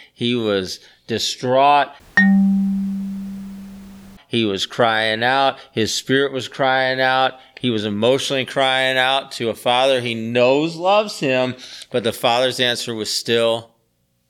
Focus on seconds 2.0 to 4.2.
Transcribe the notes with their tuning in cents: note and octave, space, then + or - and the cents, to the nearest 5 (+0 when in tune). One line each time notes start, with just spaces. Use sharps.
G3 -5 G5 +0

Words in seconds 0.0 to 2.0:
He was distraught.